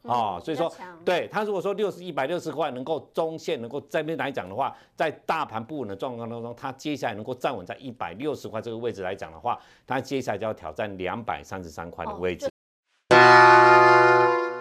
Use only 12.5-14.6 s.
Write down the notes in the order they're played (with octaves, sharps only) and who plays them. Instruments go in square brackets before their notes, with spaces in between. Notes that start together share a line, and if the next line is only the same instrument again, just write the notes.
[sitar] B2 [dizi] F4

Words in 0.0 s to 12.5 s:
哦，所以说对它如果说六十一百六十块能够中线能够这边来讲的话，在大盘不稳的状况当中，它接下来能够站稳在一百六十块这个位置来讲的话，它接下来就要挑战两百三十三块的位置。